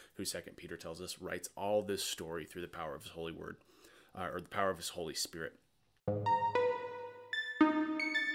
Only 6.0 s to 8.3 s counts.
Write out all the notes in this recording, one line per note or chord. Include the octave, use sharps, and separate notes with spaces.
G#2
A#5
B4
A6
D#4
C#7
A6